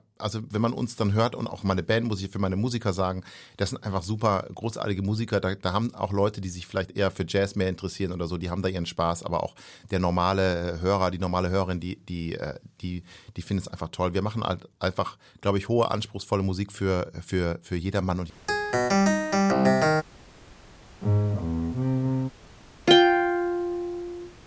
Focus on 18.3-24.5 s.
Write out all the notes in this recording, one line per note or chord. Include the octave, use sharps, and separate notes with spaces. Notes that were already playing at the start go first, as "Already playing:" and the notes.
G#4
B2
G3
D#4
G3
C2
C3
D#3
G#2
E2
C3
F4 G5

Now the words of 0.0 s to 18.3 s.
also wenn man uns dann hört und auch meine Band muss ich für meine Musiker sagen, das sind einfach super großartige Musiker. Da, da haben auch Leute, die sich vielleicht eher für Jazz mehr interessieren oder so, die haben da ihren Spaß. Aber auch der normale Hörer, die normale Hörerin, die die äh, die die finden es einfach toll. Wir machen halt einfach, glaube ich, hohe anspruchsvolle Musik für für für jeder Mann und